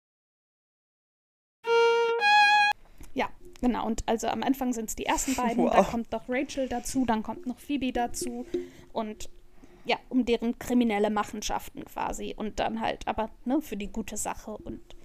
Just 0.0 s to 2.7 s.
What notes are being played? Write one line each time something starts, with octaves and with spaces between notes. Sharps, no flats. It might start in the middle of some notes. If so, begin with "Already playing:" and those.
A#4
G#5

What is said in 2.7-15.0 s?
ja, genau. Und also am Anfang sind es die ersten beiden, wow. dann kommt noch Rachel dazu, dann kommt noch Phoebe dazu und ja, um deren kriminelle Machenschaften quasi. Und dann halt aber ne, für die gute Sache und